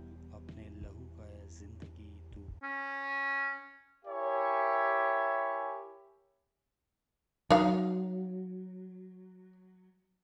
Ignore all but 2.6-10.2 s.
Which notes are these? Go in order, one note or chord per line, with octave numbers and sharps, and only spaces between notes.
C#4
E4 G4 A#4 C#5 E5 G#5
F#3 D#4 F5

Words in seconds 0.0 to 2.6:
अपने लहू का ऐ ज़िंदगी तू